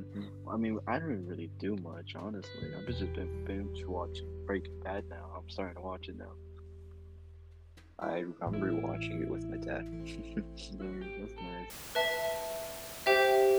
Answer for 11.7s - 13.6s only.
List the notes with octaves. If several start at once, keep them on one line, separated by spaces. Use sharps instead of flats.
B4 E5 A5
G4 C5 E5 G5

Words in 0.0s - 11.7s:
I mean, I didn't really do much, honestly. I've just been binge watching Breaking Bad now. I'm starting to watch it now. I, I'm rewatching it with my dad. That's nice.